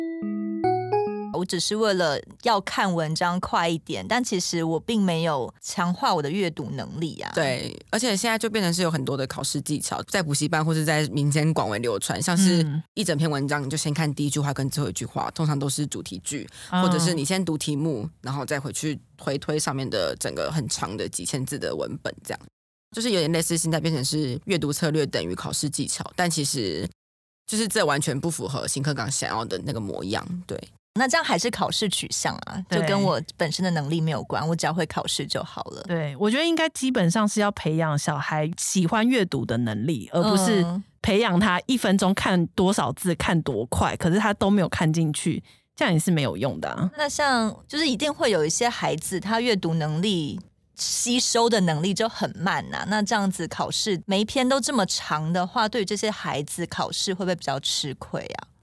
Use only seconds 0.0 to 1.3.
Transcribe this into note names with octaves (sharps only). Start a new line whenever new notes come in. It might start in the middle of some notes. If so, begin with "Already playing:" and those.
Already playing: E4
G#3
A#2 F#4 F#5
G#4 G#5
G#3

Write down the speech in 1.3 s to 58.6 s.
我只是为了要看文章快一点，但其实我并没有强化我的阅读能力啊。对，而且现在就变成是有很多的考试技巧在补习班或是在民间广为流传，像是一。整篇文章你就先看第一句话跟最后一句话，通常都是主题句，或者是你先读题目，然后再回去回推上面的整个很长的几千字的文本，这样就是有点类似现在变成是阅读策略等于考试技巧，但其实就是这完全不符合新课纲想要的那个模样，对。那这样还是考试取向啊，就跟我本身的能力没有关，我只要会考试就好了。对，我觉得应该基本上是要培养小孩喜欢阅读的能力，而不是培养他一分钟看多少字、看多快，可是他都没有看进去，这样也是没有用的啊。那像就是一定会有一些孩子，他阅读能力吸收的能力就很慢呐、啊。那这样子考试每一篇都这么长的话，对于这些孩子考试会不会比较吃亏啊？